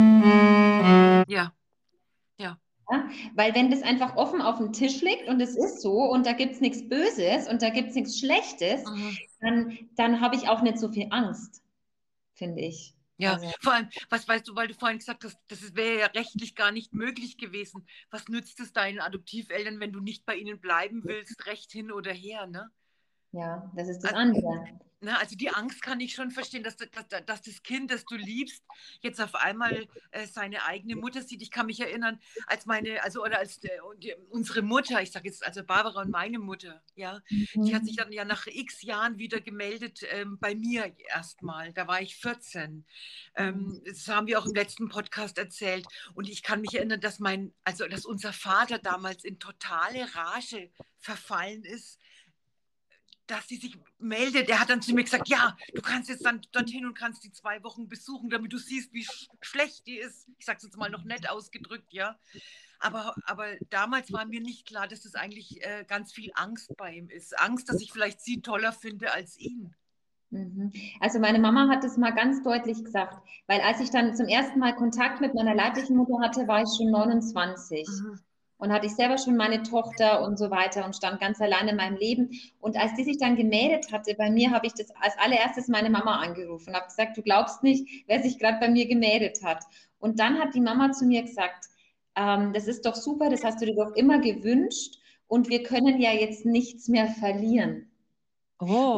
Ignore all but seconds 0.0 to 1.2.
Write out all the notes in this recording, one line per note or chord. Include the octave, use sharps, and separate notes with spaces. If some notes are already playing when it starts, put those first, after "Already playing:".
Already playing: A3
G#3
F#3